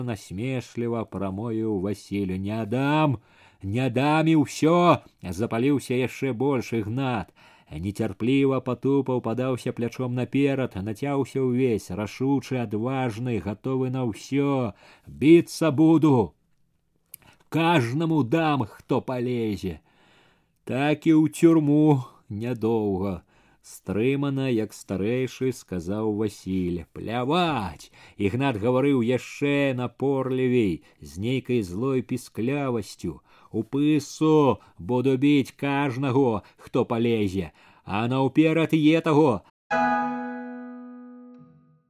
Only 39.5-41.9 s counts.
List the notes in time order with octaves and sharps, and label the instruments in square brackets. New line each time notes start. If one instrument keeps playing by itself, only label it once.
[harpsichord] B3 B4 E5 G#5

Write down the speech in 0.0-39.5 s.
насмешліва прамою васілю не дам не дам і ўсё запаліўся яшчэ больш ігнат нецярпліва патупаў падаўся плячом наперад нацяўся ўвесь рашучы адважны гатовы на ўсё біцца буду кажнаму дам хто палезе так і ў тюрму нядоўга стрымана як старэйшы сказаў васіль пляваць ігнат гаварыў яшчэ напорлівей з нейкай злой пісклявасцю у пысу буду біць кажнаго хто палезе а наўперад е таго